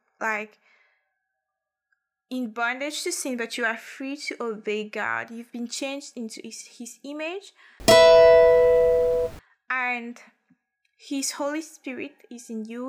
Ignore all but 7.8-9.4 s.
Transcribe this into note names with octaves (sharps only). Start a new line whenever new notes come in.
B4 E5